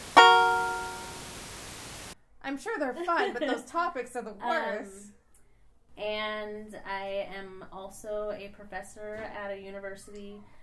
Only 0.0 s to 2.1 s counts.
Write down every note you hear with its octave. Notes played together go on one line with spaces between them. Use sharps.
F#4 A#4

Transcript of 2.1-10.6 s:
I'm sure they're fun, but those topics are the worst. Um, and I am also a professor at a university